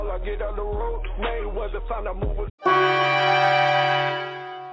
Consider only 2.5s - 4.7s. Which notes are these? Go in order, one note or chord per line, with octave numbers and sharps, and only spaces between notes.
C#3 E4 F#4 D5 G5